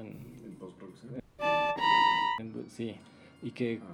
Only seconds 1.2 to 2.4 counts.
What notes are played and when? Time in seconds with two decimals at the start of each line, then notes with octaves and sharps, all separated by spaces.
1.41 D5 A5
1.79 A#5 B5